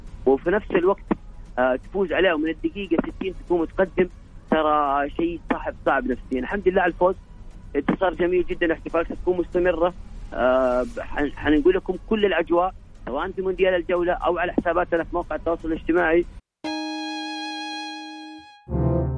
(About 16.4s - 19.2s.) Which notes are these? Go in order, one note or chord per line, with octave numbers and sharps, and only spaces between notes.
D#4 G#5
D2 C3 E3 F3